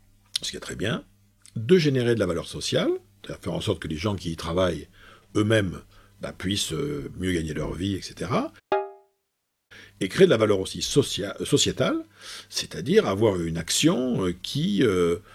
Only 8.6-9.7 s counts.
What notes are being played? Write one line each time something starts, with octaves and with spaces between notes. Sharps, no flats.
G4 D#5 F5 G#5 D#6